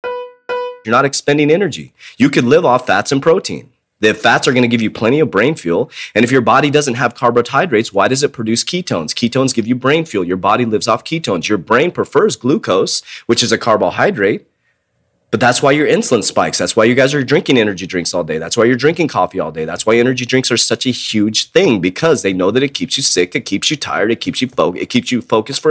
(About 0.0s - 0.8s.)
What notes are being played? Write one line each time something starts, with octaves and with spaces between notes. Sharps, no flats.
B4
B4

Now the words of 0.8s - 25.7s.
You're not expending energy. You could live off fats and protein. The fats are going to give you plenty of brain fuel. And if your body doesn't have carbohydrates, why does it produce ketones? Ketones give you brain fuel. Your body lives off ketones. Your brain prefers glucose, which is a carbohydrate. But that's why your insulin spikes. That's why you guys are drinking energy drinks all day. That's why you're drinking coffee all day. That's why energy drinks are such a huge thing because they know that it keeps you sick, it keeps you tired, it keeps you fo- it keeps you focused for